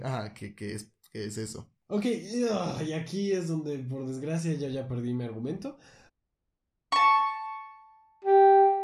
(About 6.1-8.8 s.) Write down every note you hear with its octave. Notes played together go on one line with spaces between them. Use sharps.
A5 C#6
G4